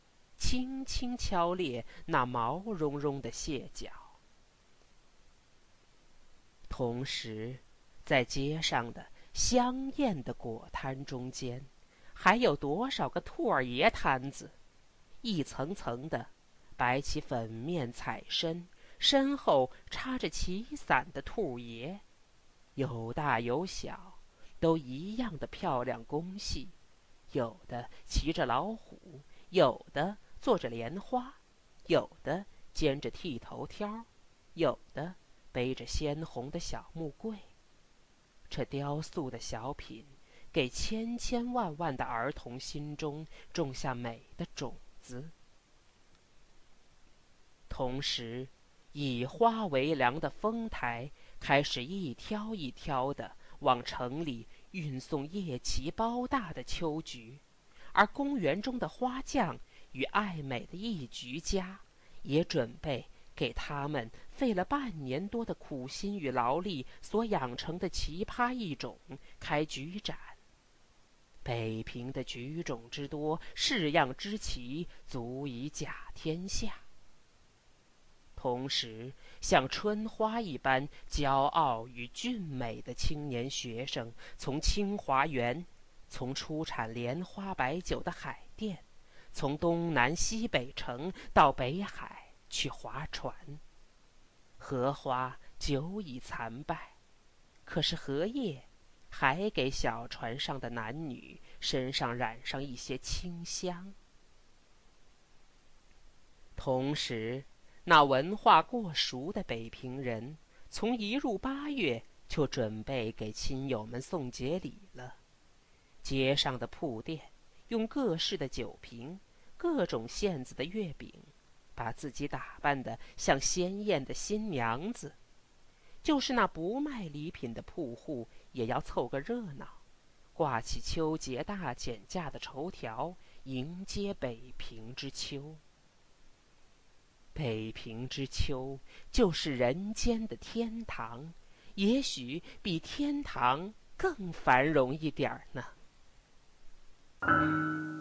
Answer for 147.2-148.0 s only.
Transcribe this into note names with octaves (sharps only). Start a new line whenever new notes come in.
F6
D#3 E6 F#6